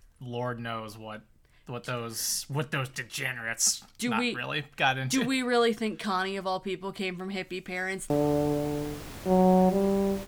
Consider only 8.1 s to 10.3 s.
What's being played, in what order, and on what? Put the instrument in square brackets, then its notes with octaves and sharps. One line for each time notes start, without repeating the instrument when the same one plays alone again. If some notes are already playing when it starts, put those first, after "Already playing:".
Already playing: [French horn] D3
F#3
G3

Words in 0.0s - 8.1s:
Lord knows what what those what those degenerates Do not we- really got into. Do we really think Connie, of all people, came from hippie parents?